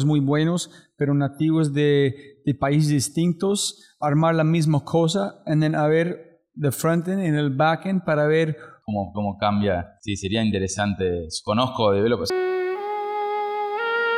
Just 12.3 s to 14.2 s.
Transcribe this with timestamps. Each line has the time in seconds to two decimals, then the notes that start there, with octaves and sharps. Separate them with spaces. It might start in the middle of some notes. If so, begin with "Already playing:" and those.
Already playing: F#4
12.79 G#4
13.78 A#4